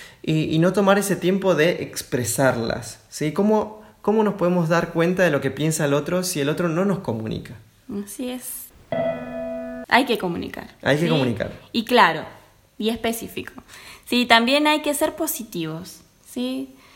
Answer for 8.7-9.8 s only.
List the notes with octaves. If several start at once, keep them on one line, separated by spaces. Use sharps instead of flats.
B3 E5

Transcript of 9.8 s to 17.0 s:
Hay que comunicar. Hay que comunicar. Y claro, y específico. Sí, también hay que ser positivos, ¿sí?